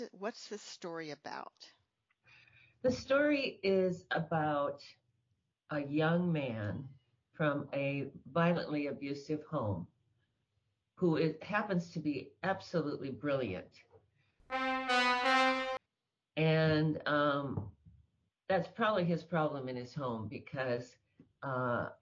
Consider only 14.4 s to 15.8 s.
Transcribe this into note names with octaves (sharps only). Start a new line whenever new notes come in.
C4
B3
C4